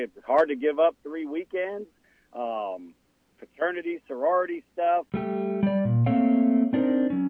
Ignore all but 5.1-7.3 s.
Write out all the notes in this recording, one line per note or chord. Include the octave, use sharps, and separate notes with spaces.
G3 A3 G4
G3 D5
A#2
A3 A#3 C4 C#5 F5
C4 D4 D#4 A#4 C5
F#3 C#4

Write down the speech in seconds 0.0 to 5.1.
It's hard to give up three weekends, um, fraternity, sorority stuff.